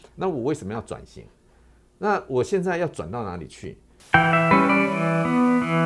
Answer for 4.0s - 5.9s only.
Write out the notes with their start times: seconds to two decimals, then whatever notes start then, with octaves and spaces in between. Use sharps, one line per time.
4.14 E3 G5
4.33 E5
4.51 G3 C#4 B4
4.69 D5
4.88 E3
5.25 B3
5.62 E3